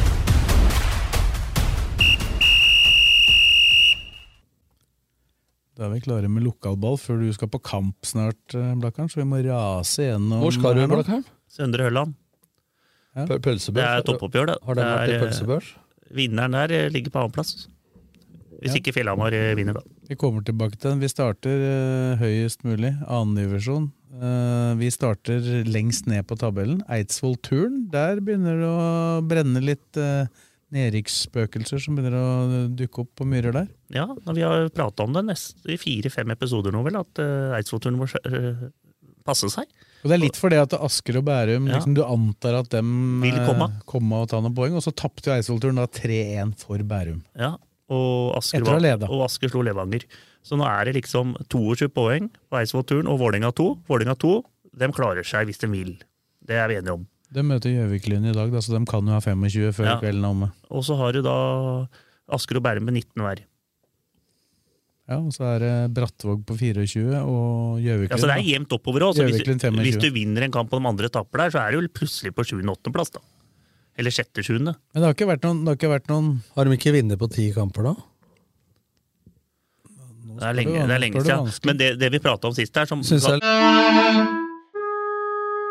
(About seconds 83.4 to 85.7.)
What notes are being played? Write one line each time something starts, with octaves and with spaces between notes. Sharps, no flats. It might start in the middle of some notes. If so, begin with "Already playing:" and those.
Already playing: A3
D#4
D#4
E4
G#4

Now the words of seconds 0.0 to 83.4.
Da er vi klare med lokalball før du skal på kamp snart, eh, Blakkaren, så vi må rase gjennom Hvor skal du, her. Blakkaren? Søndre Hølland. Ja. Pølsebørs? Det er toppoppgjør, det. Har den Det vært i eh, pølsebørs? Vinneren der eh, ligger på annenplass. Hvis Ja. ikke Fjellhamar eh, vinner, da. Vi kommer tilbake til den. Vi starter eh, høyest mulig, annendivisjon. Uh, vi starter lengst ned på tabellen. Eidsvoll Turn. Der begynner det å brenne litt uh, nedrykksspøkelser som begynner å dukke opp på myrer der. Ja, vi har prata om det neste, i fire-fem episoder nå, vel, at uh, Eidsvollturen må uh, passe seg. Og Det er litt fordi at Asker og Bærum Ja. liksom, Du antar at dem Vil komme. eh, komme og ta noen poeng, og så tapte Eidsvoll-turen da 3-1 for Bærum. Ja, og Asker, var- og Asker slo Levanger. Så nå er det liksom 22 poeng på Eidsvoll-turen og Vålerenga 2. Vålerenga 2 de klarer seg hvis de vil. Det er vi enige om. De møter Gjøvik-Lyn i dag, da, så de kan jo ha 25 før Ja. kvelden er omme. Og så har du da Asker og Bærum med 19 hver. Ja, og så er det Brattvåg på 24 og Gjøvik-Lyn. Ja, så det er jevnt oppover òg. Hvis, 25. hvis du vinner en kamp og de andre taper der, så er du vel plutselig på 7.-8.-plass, da. Eller 6.-7. Men det har ikke vært noen, har ikke vært noen Har de ikke vunnet på ti kamper, da? Det er lenge, det er lenge siden. Men det, det vi prata om sist her, som, jeg